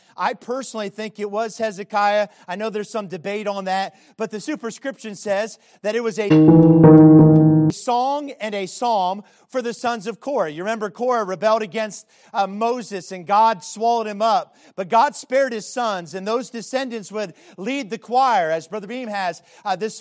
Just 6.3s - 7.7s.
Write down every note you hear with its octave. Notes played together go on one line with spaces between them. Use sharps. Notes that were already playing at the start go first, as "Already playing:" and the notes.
Already playing: D#3
E3
D#3
D#3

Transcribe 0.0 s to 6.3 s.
I personally think it was Hezekiah. I know there's some debate on that, but the superscription says that it was a